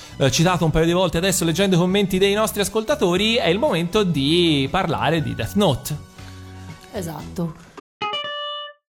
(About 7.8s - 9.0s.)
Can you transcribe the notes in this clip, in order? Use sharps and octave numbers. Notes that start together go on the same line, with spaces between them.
G#4
D5
D5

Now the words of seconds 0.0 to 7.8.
eh, citato un paio di volte adesso leggendo i commenti dei nostri ascoltatori, è il momento di parlare di Death Note. Esatto.